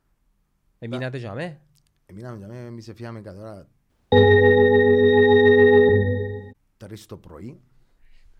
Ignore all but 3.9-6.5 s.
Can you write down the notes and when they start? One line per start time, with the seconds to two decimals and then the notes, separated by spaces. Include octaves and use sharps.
4.12 G2 B3 G#4 A#6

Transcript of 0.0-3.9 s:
Εμείνατε για με. Εμείναμε για μένα, εμείς έφυγαμε κατά ώρα